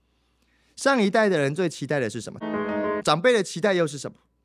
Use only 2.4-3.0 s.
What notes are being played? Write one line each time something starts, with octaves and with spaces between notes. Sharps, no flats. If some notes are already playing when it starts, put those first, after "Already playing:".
Already playing: E3 G#3 A3 D#4
G#3
D#4
G#3